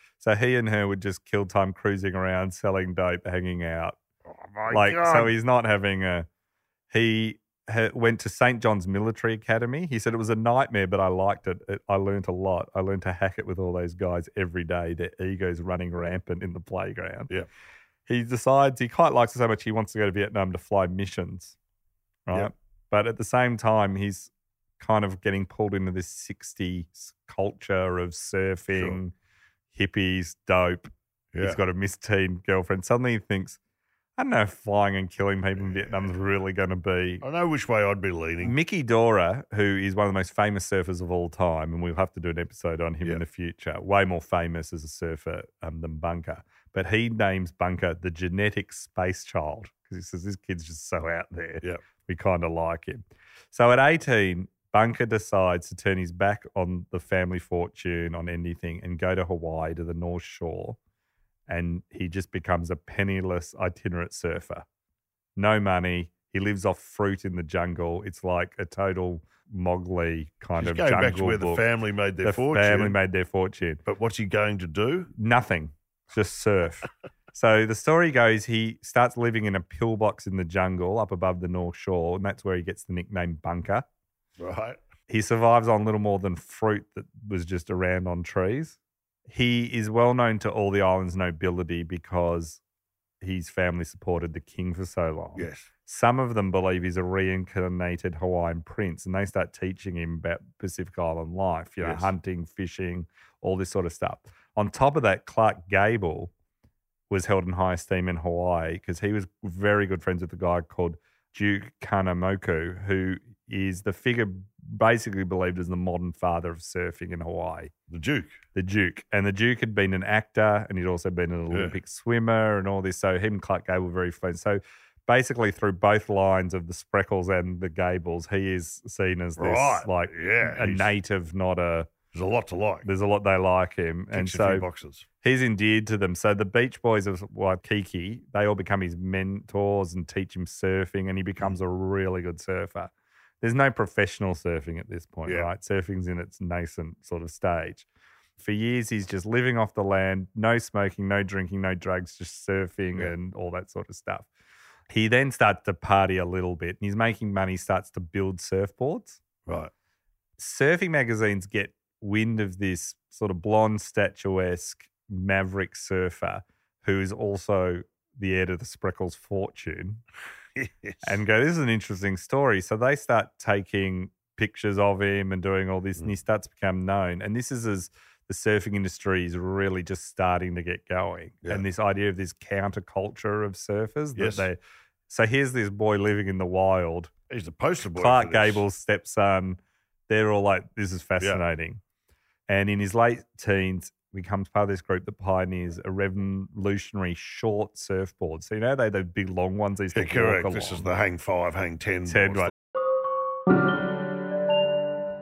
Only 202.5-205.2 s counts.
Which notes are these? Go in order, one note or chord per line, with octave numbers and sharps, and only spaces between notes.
C5 C#6 D#6
C#6
D3 F#3 G3 D4 D6 F6
C#5 G7
D5
D5 A5 F7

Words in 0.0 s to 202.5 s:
So he and her would just kill time cruising around, selling dope, hanging out. Oh my like, God. so he's not having a. He went to St John's Military Academy. He said it was a nightmare, but I liked it. it. I learned a lot. I learned to hack it with all those guys every day. Their egos running rampant in the playground. Yeah. He decides he quite likes it so much he wants to go to Vietnam to fly missions, right? Yeah. But at the same time, he's kind of getting pulled into this 60s culture of surfing, hippies, dope. Yeah. He's got a Miss Teen girlfriend. Suddenly he thinks, I don't know if flying and killing people in Vietnam is really going to be. I know which way I'd be leaning. Miki Dora, who is one of the most famous surfers of all time, and we'll have to do an episode on him Yeah. in the future, way more famous as a surfer um, than Bunker. But he names Bunker the genetic space child because he says this kid's just so out there. Yeah. We kind of like him. So at 18, Bunker decides to turn his back on the family fortune, on anything, and go to Hawaii to the North Shore. And he just becomes a penniless itinerant surfer. No money. He lives off fruit in the jungle. It's like a total Mowgli kind He's of going jungle back to where the family made their the fortune. family made their fortune. but what's he going to do? Nothing, just surf. so the story goes he starts living in a pillbox in the jungle up above the North Shore, and that's where he gets the nickname Bunker. Right. He survives on little more than fruit that was just around on trees. He is well known to all the island's nobility because his family supported the king for so long. Yes. Some of them believe he's a reincarnated Hawaiian prince, and they start teaching him about Pacific Island life, you know, Yes. hunting, fishing, all this sort of stuff. On top of that, Clark Gable was held in high esteem in Hawaii because he was very good friends with a guy called Duke Kahanamoku, who is the figure basically believed as the modern father of surfing in Hawaii The Duke. the Duke. And the Duke had been an actor and he'd also been an Yeah. Olympic swimmer and all this. So him and Clark Gable were very friends. So basically through both lines of the Spreckels and the Gables, he is seen as this Right. like Yeah, a native, not a. There's a lot to like. There's a lot they like him, and Ticks a few so boxes. he's endeared to them. So the Beach Boys of Waikiki, they all become his mentors and teach him surfing, and he becomes hmm. a really good surfer. There's no professional surfing at this point, Yeah. right? Surfing's in its nascent sort of stage. For years, he's just living off the land, no smoking, no drinking, no drugs, just surfing Yeah. and all that sort of stuff. He then starts to party a little bit, and he's making money, starts to build surfboards Right. surfing magazines get wind of this sort of blonde, statuesque maverick surfer who is also the heir to the Spreckels fortune. and go, This is an interesting story. So they start taking pictures of him and doing all this, and Mm. he starts to become known. And this is as the surfing industry is really just starting to get going. Yeah. And this idea of this counterculture of surfers that Yes. they. So here's this boy living in the wild he's a poster boy. Clark. Gable's stepson. They're all like, this is fascinating. And in his late teens, becomes part of this group that pioneers a revolutionary short surfboard. So you know they the big long ones. These Yeah, correct. This is the hang five, hang 10, 10, boards, right.